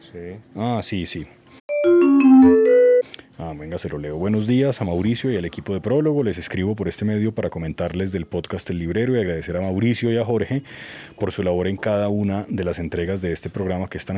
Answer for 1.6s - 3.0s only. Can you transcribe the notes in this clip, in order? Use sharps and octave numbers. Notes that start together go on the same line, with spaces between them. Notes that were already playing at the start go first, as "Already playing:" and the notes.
D5
F4
C#4
C4
A4
B4